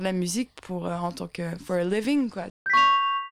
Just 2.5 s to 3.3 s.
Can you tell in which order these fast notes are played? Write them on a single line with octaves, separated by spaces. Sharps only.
G6 B6 C#6 F7